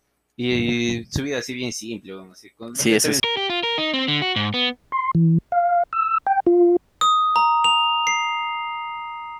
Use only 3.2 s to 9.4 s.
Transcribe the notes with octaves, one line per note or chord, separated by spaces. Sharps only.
A#4
G4
F4
A#4
D#4
C4
D3
F#4
G#2
B3
C6
E3
F5
E6
G5
F4
D#6
A#5
F7
C7